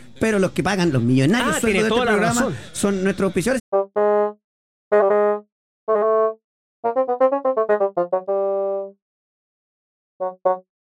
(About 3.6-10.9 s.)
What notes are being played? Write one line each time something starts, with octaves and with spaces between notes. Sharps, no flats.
G3
G#3
G#3
G3
G#3
A3
G#3
A3
A#3
C4
B3
C4
C#4
C4
A3
G#3
G3
F3
F#3
G3
F#3
F#3